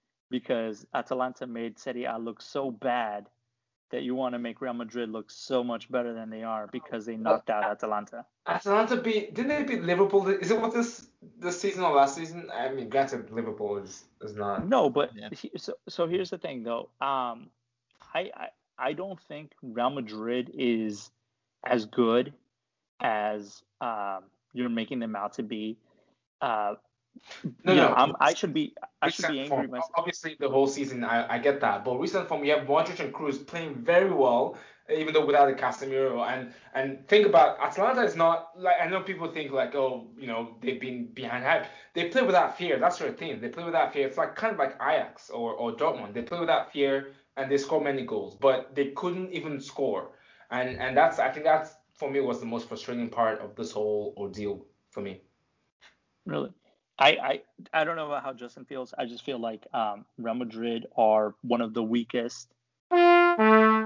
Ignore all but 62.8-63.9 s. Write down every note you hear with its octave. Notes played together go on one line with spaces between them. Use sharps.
F4
A3